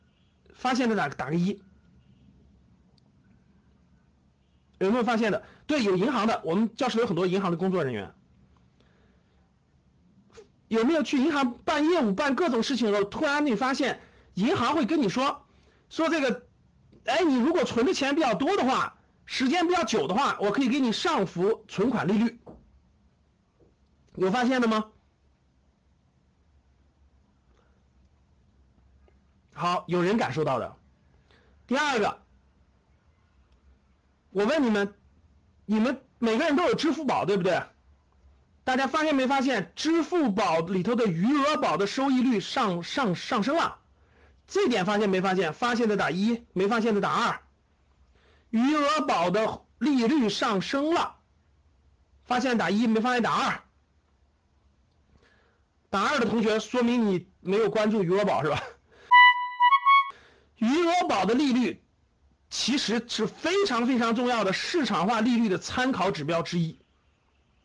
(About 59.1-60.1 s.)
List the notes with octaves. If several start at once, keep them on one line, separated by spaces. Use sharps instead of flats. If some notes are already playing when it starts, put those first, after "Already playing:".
B5
B5
C#6
C#6